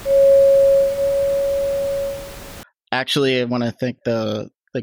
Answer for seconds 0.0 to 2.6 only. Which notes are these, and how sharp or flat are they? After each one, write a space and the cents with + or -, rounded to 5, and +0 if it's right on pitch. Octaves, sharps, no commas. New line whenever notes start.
C#5 -15
C#5 +5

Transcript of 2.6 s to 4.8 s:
actually, I want to thank the the